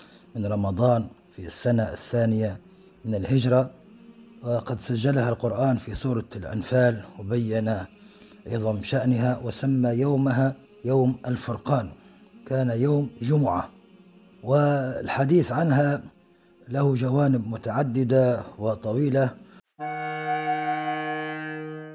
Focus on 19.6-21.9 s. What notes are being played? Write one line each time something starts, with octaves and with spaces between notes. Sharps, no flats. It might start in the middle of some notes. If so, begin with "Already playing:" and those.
D#3 F#5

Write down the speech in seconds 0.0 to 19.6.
من رمضان. في السنة الثانية من الهجرة وقد سجلها القرآن في سورة الأنفال وبين عظم شأنها وسمى يومها يوم الفرقان كان يوم جمعة. والحديث عنها له جوانب متعددة وطويلة